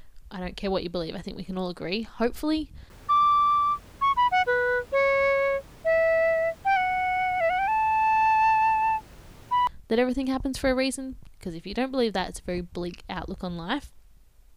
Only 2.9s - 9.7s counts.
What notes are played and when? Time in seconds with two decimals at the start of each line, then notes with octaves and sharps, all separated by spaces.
3.09 D6
4.01 C#6
4.17 B5
4.31 F#5
4.47 B4
4.92 C#5
5.85 E5
6.65 G5
6.76 F#5
7.40 E5
7.50 F#5
7.59 G5
7.68 A5
9.51 B5